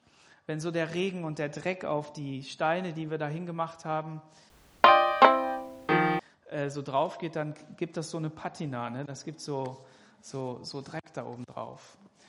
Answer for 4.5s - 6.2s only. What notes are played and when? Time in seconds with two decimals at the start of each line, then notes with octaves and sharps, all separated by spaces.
4.84 F4 D5 D#5 G5
5.22 C4 E4
5.89 D#3 F3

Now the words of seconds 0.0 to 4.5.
Wenn so der Regen und der Dreck auf die Steine, die wir da hingemacht haben,